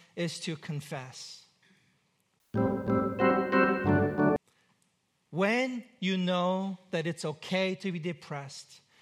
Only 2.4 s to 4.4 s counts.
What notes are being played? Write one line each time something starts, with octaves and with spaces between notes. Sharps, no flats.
A2 G3 C4
A2 G3 C4
G3 C4 F#4 C5
G3 C4 F#4 C5
G2 D3 F#3 A3 D4
D3 F#3 A3 D4